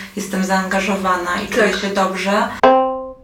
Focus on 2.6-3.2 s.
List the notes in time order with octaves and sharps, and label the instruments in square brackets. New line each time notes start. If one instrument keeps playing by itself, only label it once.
[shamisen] C4